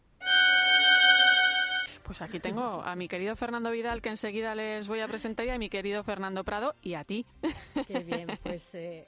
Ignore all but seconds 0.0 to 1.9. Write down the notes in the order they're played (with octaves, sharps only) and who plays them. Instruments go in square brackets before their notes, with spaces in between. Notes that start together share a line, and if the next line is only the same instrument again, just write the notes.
[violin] F#5 G6